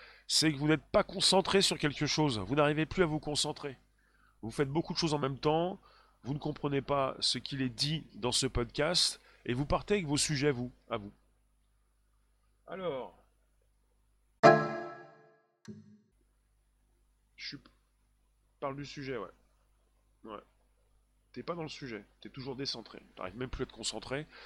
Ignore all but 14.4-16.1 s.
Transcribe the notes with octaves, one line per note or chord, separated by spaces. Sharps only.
A3 D4 F4 E5 G5 G#5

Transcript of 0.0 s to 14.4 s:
c'est que vous n'êtes pas concentré sur quelque chose. Vous n'arrivez plus à vous concentrer. Vous faites beaucoup de choses en même temps. Vous ne comprenez pas ce qu'il est dit dans ce podcast et vous partez avec vos sujets, vous, à vous. Alors,